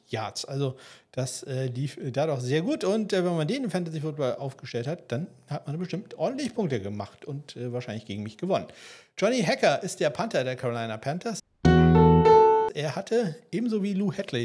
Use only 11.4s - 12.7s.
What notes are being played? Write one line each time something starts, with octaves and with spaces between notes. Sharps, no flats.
E2 F#4
A4
A4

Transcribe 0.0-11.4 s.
Yards. Also das äh, lief äh, da doch sehr gut. Und äh, wenn man den im Fantasy Football aufgestellt hat, dann hat man bestimmt ordentlich Punkte gemacht und äh, wahrscheinlich gegen mich gewonnen. Johnny Hacker ist der Panther der Carolina Panthers.